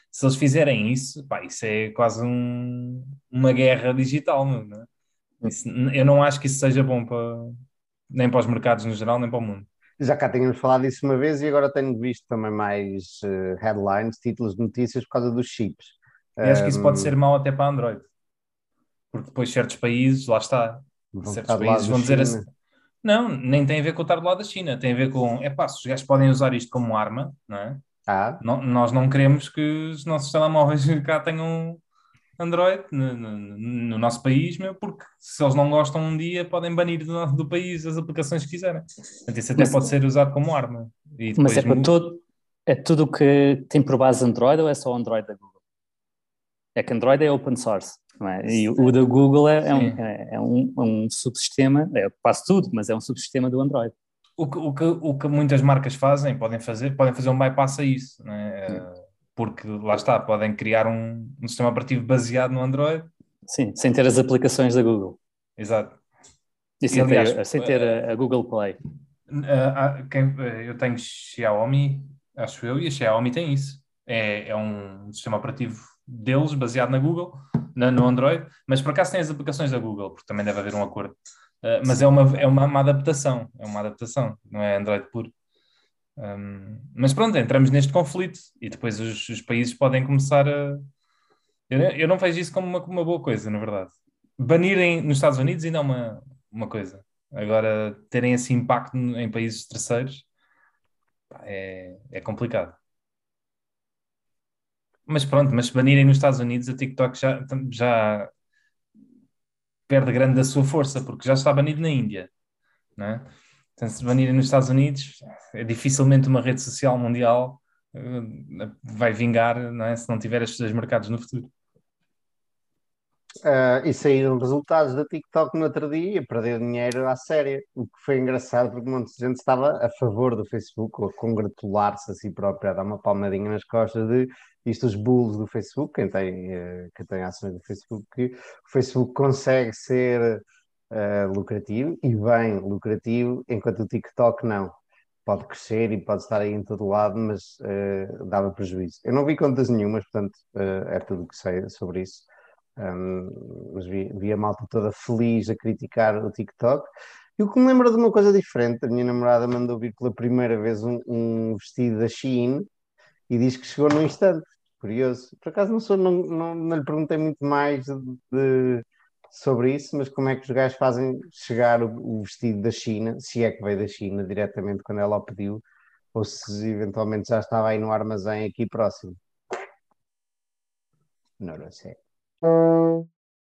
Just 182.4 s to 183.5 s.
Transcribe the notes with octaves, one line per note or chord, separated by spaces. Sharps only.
E3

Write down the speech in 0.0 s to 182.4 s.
Se eles fizerem isso, pá, isso é quase um, uma guerra digital, não é? Isso, eu não acho que isso seja bom para, nem para os mercados no geral, nem para o mundo. Já cá tínhamos falado disso uma vez e agora tenho visto também mais uh, headlines, títulos de notícias por causa dos chips. E acho que isso pode ser mau até para Android porque depois certos países, lá está, vão certos países vão dizer assim. Não, nem tem a ver com o estar do lado da China, tem a ver com, é pá, se os gajos podem usar isto como arma, não é? Ah. Não, nós não queremos que os nossos telemóveis cá tenham Android no, no, no, nosso país, meu, porque se eles não gostam um dia, podem banir do, do país as aplicações que quiserem. Portanto, isso até mas, pode ser usado como arma. mas é, para todo, é tudo o que tem por base Android ou é só Android da Google? É que Android é open source. É? E o da Google é, é, um, é, é, um, é, um, subsistema, é quase tudo, mas é um subsistema do Android. O que, o, que, o que muitas marcas fazem, podem fazer, podem fazer um bypass a isso, é? porque lá está, podem criar um, um, sistema operativo baseado no Android Sim, sem ter as aplicações da Google. Exato. E sem, aliás, ter, sem ter a, a, Google Play. quem, eu tenho Xiaomi, acho eu, e a Xiaomi tem isso. É, é um sistema operativo deles, baseado na Google, na, no Android, mas por acaso tem as aplicações da Google, porque também deve haver um acordo. Uh, mas é, uma, é uma, uma, adaptação, é uma adaptação, não é Android puro. Um, mas pronto, entramos neste conflito e depois os, os países podem começar a. Eu, eu, não vejo isso como uma, uma boa coisa, na verdade. Banirem nos Estados Unidos ainda é uma, uma coisa. Agora, terem esse impacto em países terceiros é, é complicado. Mas pronto, mas se banirem nos Estados Unidos, a TikTok já, já perde grande da sua força, porque já está banido na Índia. Não é? Então, se banirem nos Estados Unidos, é dificilmente uma rede social mundial uh, vai vingar não é? se não tiver estes dois mercados no futuro. Uh, e saíram resultados da TikTok no outro dia e perdeu dinheiro à séria, o que foi engraçado porque um monte de gente estava a favor do Facebook, a congratular-se a si próprio, a dar uma palmadinha nas costas de isto, os bulls do Facebook, quem tem, uh, quem tem ações do Facebook, que o Facebook consegue ser uh, lucrativo e bem lucrativo, enquanto o TikTok não. Pode crescer e pode estar aí em todo lado, mas dava prejuízo. Eu não vi contas nenhumas, portanto, é tudo o que sei sobre isso um, mas vi, vi, a malta toda feliz a criticar o TikTok. E o que me lembra de uma coisa diferente, a minha namorada mandou vir pela primeira vez um, um vestido da Shein e diz que chegou num instante. Curioso. Por acaso não, sou, não, não, não lhe perguntei muito mais de, de, sobre isso, mas como é que os gajos fazem chegar o, o, vestido da China, se é que veio da China diretamente quando ela o pediu, ou se eventualmente já estava aí no armazém aqui próximo. Não, não sei.